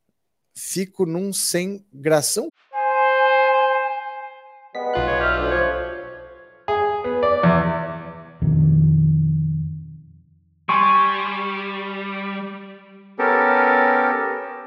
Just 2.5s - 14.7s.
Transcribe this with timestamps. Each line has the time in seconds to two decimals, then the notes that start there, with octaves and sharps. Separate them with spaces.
2.74 C5 G#5
4.75 G3 G#3 B3 B6
4.94 B1 F4 F#6
5.07 C#3 G#3 B3 C#5
5.20 G2 G4 E5 F6
5.37 D2
5.51 F3 C#5
6.68 G#4
7.04 B3
7.23 D5
7.43 E2
8.42 F2 B2 D#3
10.69 G3 G#5 C6 C#6
13.19 B3 C#4 G4 A4 A#4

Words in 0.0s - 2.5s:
fico num sem gração.